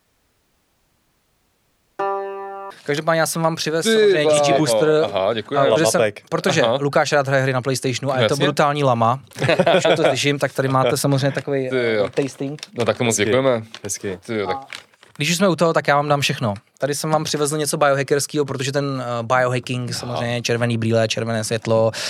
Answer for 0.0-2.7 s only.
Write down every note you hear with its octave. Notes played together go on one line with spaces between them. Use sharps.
G3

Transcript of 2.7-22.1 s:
Každopádně já jsem vám přivez samozřejmě GG Booster, aha, děkuji. A, protože, jsem, protože aha. Lukáš rád hraje hry na PlayStationu a je to brutální lama. Už to slyším, tak tady máte samozřejmě takový tasting No tak moc děkujeme. Hezky. Ty, tak... Když už jsme u toho, tak já vám dám všechno. Tady jsem vám přivezl něco biohackerského, protože ten uh, biohacking, samozřejmě červený brýle, červené světlo,